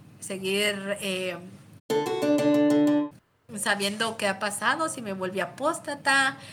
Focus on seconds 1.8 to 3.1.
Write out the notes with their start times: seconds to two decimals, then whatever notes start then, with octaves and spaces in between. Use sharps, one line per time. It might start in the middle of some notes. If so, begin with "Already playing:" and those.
1.90 D3 A4
2.06 D3 F#4
2.22 D3 D4
2.38 D3 D4
2.54 D3
2.70 D3
2.87 D3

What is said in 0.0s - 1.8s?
seguir eh,